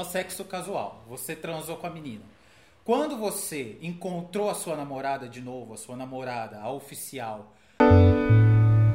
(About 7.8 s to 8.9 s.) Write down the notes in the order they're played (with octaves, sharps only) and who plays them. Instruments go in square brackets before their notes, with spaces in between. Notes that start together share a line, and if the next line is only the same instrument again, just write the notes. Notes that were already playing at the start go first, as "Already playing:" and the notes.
Already playing: [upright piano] B3 D4 A4
[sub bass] F#2
A2